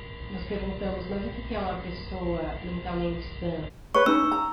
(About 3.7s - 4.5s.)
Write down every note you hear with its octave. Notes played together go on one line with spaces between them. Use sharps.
B4 C#5 C#6
C#4 D#4 E6
A#5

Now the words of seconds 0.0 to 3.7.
nós perguntamos, mas o que é uma pessoa mentalmente sã